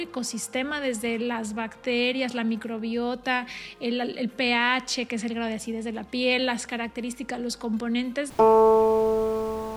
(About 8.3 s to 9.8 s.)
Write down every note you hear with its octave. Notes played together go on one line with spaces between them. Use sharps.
A3